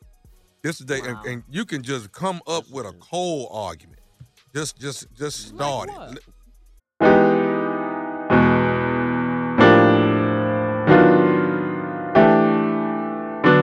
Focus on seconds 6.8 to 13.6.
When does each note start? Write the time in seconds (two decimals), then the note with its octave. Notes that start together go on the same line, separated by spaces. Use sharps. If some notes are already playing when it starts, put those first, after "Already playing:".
7.00 E3 G#3 B3 D#4 G4
8.30 E2 B2 G#3
9.58 A2 F3 A#3 D4 G4
10.87 D#3 F#3 B3 D4 F4
12.15 E3 A3 D4 G4
13.44 D3 F#3 B3 D4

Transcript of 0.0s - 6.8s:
This is the day, and, and you can just come up with a cold argument. Just, just, just start what? it.